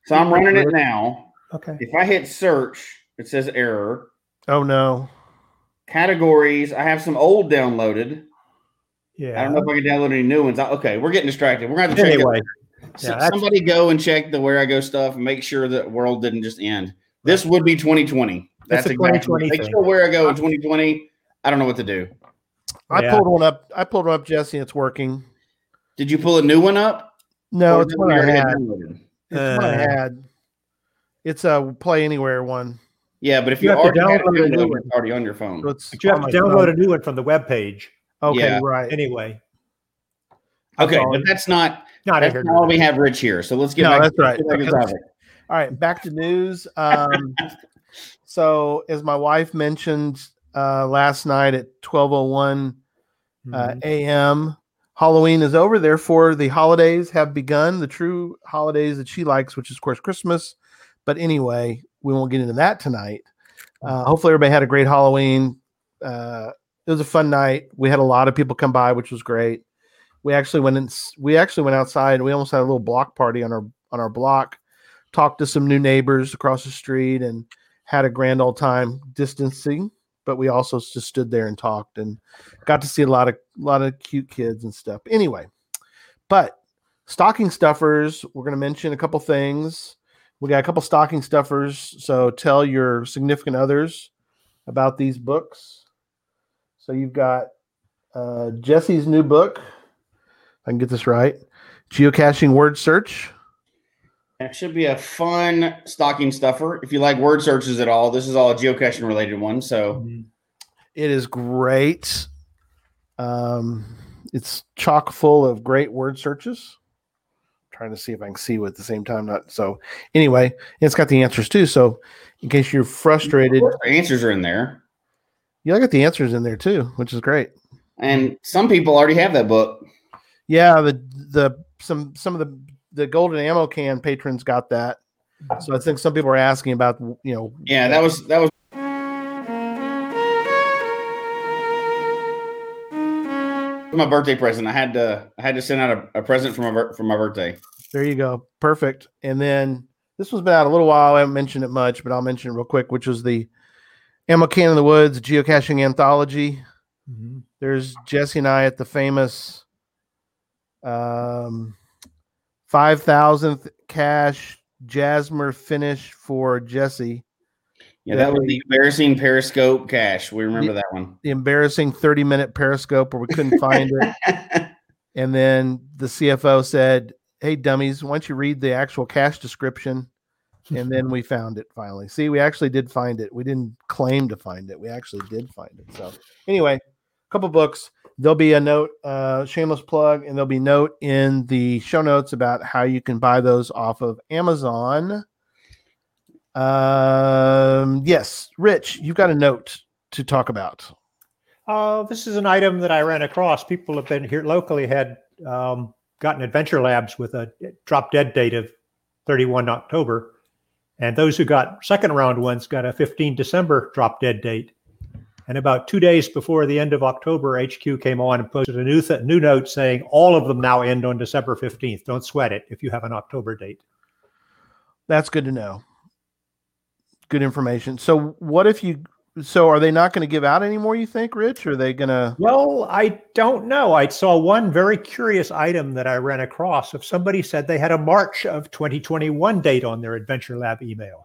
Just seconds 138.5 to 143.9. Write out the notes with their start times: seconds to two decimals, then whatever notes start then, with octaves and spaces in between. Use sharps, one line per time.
138.75 C#4
139.45 A#3
139.80 C#4
140.15 A#4
140.49 C#5
140.85 A#4
142.93 D#4
143.28 C#4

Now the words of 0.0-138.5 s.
so I'm running it now. Okay. If I hit search, it says error. Oh no. Categories. I have some old downloaded. Yeah. I don't know if I can download any new ones. I- Okay, we're getting distracted. We're going to have to check Anyway, So Yeah, somebody go and check the Wherigo stuff and make sure that world didn't just end. This would be 2020. That's It's a exactly 2020 Make sure Wherigo in 2020. I don't know what to do. I Yeah. pulled one up. I pulled one up, Jesse. and It's working. Did you pull a new one up? No, Or it's one we I had. It's one I Uh, had. It's a Play Anywhere one. Yeah, but if You you, have to already had it download a new one. it's already on your phone. So it's but you have to download phone. a new one from the web page. Okay, Yeah. right. Anyway, Okay, all. but that's not not that's not all we have Rich here. So let's get No, back that's to right. back to the Okay. topic. All right, back to news. Um, so, as my wife mentioned uh, last night at 12:01 uh, a.m., Halloween is over. Therefore, the holidays have begun. The true holidays that she likes, which is of course Christmas. But anyway, we won't get into that tonight. Uh, hopefully, everybody had a great Halloween. Uh, it was a fun night. We had a lot of people come by, which was great. We actually went in. We actually went outside. We almost had a little block party on our on our block. Talked to some new neighbors across the street and had a grand old time distancing. But we also just stood there and talked and got to see a lot of a lot of cute kids and stuff. Anyway, but stocking stuffers. We're going to mention a couple things. We got a couple stocking stuffers. So tell your significant others about these books. So you've got uh, Jesse's new book. I can get this right. Geocaching word search. It should be a fun stocking stuffer. If you like word searches at all, this is all a geocaching related one. So Mhm. It is great. Um, it's chock full of great word searches. trying to see if I can see with at the same time. Not so. Anyway, it's got the answers too. So in case you're frustrated, the answers are in there. yeah, I got the answers in there too, which is great. And some people already have that book. Yeah, the the some some of the the golden ammo can patrons got that. So I think some people are asking about you know Yeah, that was that was